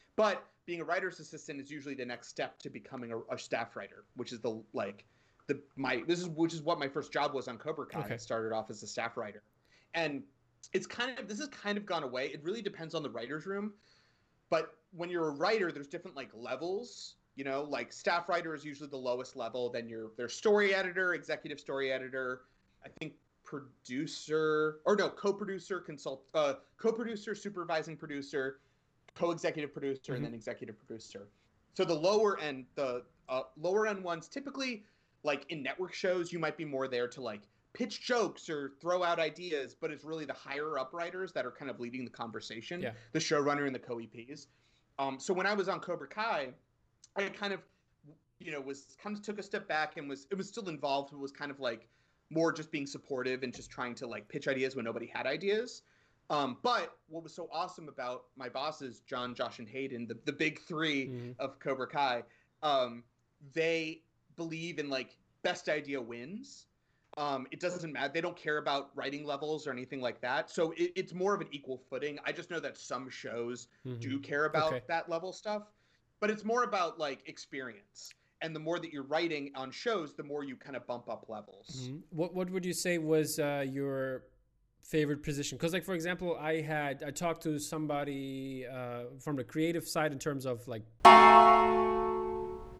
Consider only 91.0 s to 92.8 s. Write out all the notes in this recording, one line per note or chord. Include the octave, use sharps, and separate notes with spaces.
A3 F#4 F5 G#5 A#5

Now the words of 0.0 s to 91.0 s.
But being a writer's assistant is usually the next step to becoming a, a staff writer, which is the like the my this is which is what my first job was on Cobra Kai. Okay. I started off as a staff writer, and it's kind of this has kind of gone away. It really depends on the writers' room. But when you're a writer, there's different like levels. You know, like staff writer is usually the lowest level. Then you're there's story editor, executive story editor. I think producer or no co-producer, consult, uh, co-producer, supervising producer, co-executive producer, mm-hmm. and then executive producer. So the lower end, the uh, lower end ones, typically like in network shows, you might be more there to like pitch jokes or throw out ideas, but it's really the higher up writers that are kind of leading the conversation, yeah. the showrunner and the co-EPs. Um, so when I was on Cobra Kai, I kind of, you know, was kind of took a step back and was it was still involved, but was kind of like more just being supportive and just trying to like pitch ideas when nobody had ideas. Um, but what was so awesome about my bosses, Jon, Josh, and Hayden, the, the big 3 mm-hmm. of Cobra Kai, um, they believe in like best idea wins. Um, it doesn't matter. They don't care about writing levels or anything like that. So it, it's more of an equal footing. I just know that some shows mm-hmm. do care about okay. that level stuff, but it's more about like experience. And the more that you're writing on shows, the more you kind of bump up levels. Mm-hmm. What What would you say was uh, your favorite position because like for example i had i talked to somebody uh, from the creative side in terms of like